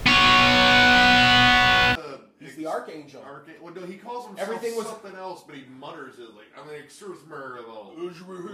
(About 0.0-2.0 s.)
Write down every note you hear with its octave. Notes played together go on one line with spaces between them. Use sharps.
B3 C#5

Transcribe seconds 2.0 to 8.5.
the He's the archangel. Arca- well, no, he calls himself Everything was- something else, but he mutters it like I'm an exorcismer.